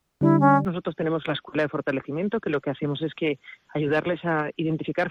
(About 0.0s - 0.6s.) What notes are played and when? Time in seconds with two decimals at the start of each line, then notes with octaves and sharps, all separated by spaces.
0.21 D3 G3 D4 E4
0.40 C#4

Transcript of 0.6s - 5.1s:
nosotros tenemos la escuela de fortalecimiento que lo que hacemos es que ayudarles a identificar